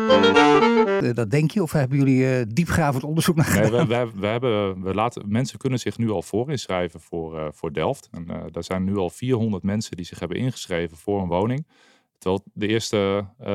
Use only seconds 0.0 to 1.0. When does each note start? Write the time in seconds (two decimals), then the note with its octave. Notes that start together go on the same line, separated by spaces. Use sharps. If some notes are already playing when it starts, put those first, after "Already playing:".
Already playing: A3
0.10 G2 C5
0.23 A#4
0.34 D3 A#4
0.47 A4
0.54 G4
0.60 A#3 A4
0.77 A4
0.85 G3